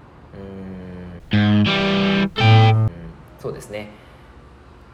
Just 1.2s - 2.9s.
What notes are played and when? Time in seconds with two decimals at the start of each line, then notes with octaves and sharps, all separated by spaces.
1.33 G#2
1.66 E3 G3
2.38 A2 A4 G5